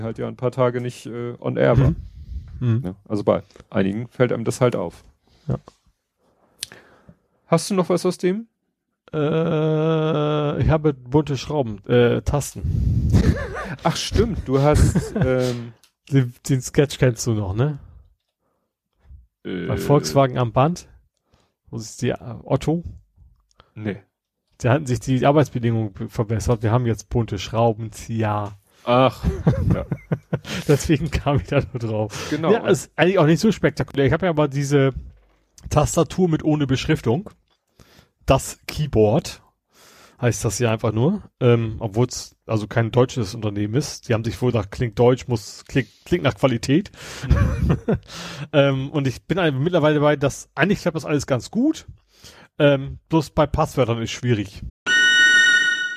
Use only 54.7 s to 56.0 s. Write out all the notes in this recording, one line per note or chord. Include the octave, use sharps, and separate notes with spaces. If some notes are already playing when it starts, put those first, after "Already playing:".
F#6 A#6